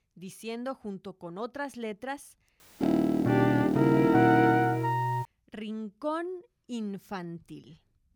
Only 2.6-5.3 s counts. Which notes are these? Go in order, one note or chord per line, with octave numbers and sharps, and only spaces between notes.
D#1 E4
B2 D4 G4
C#3 E4 A#4
B2 F#5
A#5